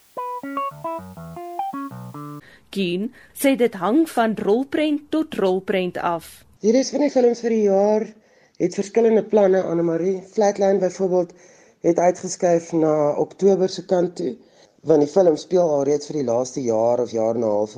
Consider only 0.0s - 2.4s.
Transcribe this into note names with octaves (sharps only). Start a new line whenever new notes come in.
B4
C#4
C#5
D2
E4
F#2
E2
F4
G5
C#4
B1
D3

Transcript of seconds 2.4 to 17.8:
Keen sê dit hang van rolprent tot rolprent af. Die res van die films vir die jaar het verskillende planne aan Marie Flatline byvoorbeeld het uitgeskuif na Oktober se kant toe want die film speel al reeds vir die laaste jaar of jaar en 'n half